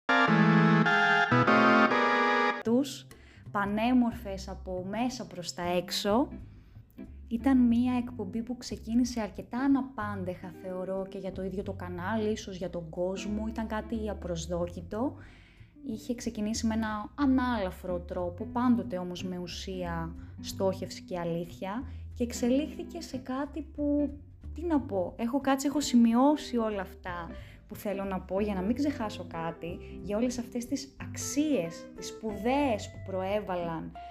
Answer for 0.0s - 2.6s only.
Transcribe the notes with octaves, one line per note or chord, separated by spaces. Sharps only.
C4 A#4 D5 F5 G#5 A5
E3 G#3 A3
G#4 F5 G5 A5
B2 B3 E4
A3 C4 F4 G4 C#5 D#5
B3 G#4 A#4 D5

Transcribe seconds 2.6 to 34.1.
τους, πανέμορφες από μέσα προς τα έξω Ήταν μία εκπομπή που ξεκίνησε αρκετά αναπάντεχα θεωρώ και για το ίδιο το κανάλι, ίσως για τον κόσμο, ήταν κάτι απροσδόκητο. Είχε ξεκινήσει με ένα ανάλαφρο τρόπο, πάντοτε όμως με ουσία, στόχευση και αλήθεια και εξελίχθηκε σε κάτι που, τι να πω, έχω κάτσει, έχω σημειώσει όλα αυτά που θέλω να πω για να μην ξεχάσω κάτι, για όλες αυτές τις αξίες, τις σπουδαίες που προέβαλαν